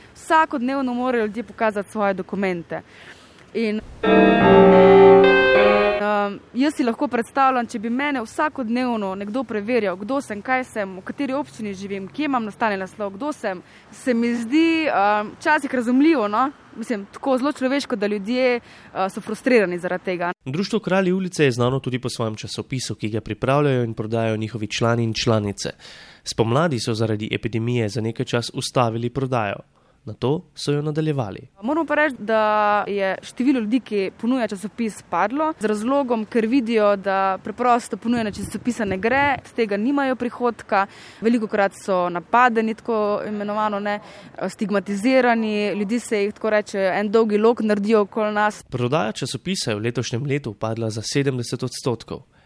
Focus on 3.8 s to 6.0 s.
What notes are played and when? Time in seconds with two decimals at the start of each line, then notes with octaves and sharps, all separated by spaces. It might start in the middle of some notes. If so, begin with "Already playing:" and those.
4.04 E3 G3 A#3 D#4 A4
4.40 B1 C#4 G4 A5
4.72 F#3
5.24 C5
5.55 G#3 F#4 C#7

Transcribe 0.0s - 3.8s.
Vsakodnevno morajo ljudje pokazati svoje dokumente. In